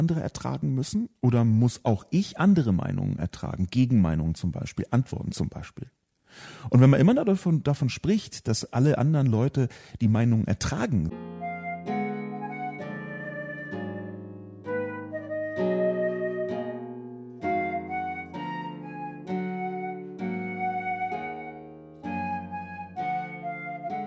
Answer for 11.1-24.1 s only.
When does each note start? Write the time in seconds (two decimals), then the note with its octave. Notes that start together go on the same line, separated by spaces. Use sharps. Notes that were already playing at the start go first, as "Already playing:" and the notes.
Already playing: F2 F3 A#3 F4 G#4
11.40 F5
11.86 D3 G#3 B3 F4 G#4 F#5
12.32 F#5
12.40 G#5
12.48 F#5
12.78 D#2 D3 F3 G#3 D5
13.71 G#2 F#3 D4 F4 G#4
14.64 G#2 D#3 A#3 B4
15.10 D#5
15.20 D5
15.28 D#5
15.56 B2 F#3 D4 G#4
16.49 B2 A#3 F4 G#4
17.41 F2 D#3 G#3 D#4 F#4 F5
17.88 F#5
18.34 D2 D3 F3 B3 D4 A#5
18.80 G#5
19.26 D3 F#3 D4 F#4 F#5
20.18 G#2 F#3 A#3 D4 F#5
21.11 D#2 D#3 A#3 F4 G#4
22.03 F#2 F3 A#3 D4 G#5
22.50 G#5
22.96 D2 D3 F3 F#5
23.43 F5
23.83 F5
23.88 D3 G#3 F#5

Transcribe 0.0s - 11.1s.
andere ertragen müssen? Oder muss auch ich andere Meinungen ertragen? Gegenmeinungen zum Beispiel, Antworten zum Beispiel. Und wenn man immer davon, davon spricht, dass alle anderen Leute die Meinung ertragen